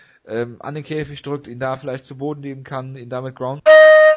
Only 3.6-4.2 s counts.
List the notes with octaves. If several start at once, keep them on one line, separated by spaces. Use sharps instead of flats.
D#5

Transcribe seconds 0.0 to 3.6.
ähm, an den Käfig drückt, ihn da vielleicht zu Boden nehmen kann, ihn damit Ground